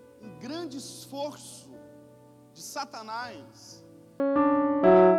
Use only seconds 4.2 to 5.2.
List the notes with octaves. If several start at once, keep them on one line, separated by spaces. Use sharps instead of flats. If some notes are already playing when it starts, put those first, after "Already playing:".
Already playing: C#4
D4
F#3 E4